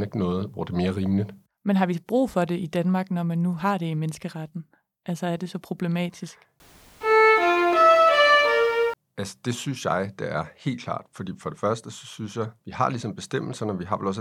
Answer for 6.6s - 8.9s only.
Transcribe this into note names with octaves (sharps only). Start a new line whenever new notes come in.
A4
F4
E5
D5
A#4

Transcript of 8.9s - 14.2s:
Altså, det synes jeg, det er helt klart. Fordi for det første, så synes jeg, vi har ligesom bestemmelserne, vi har vel også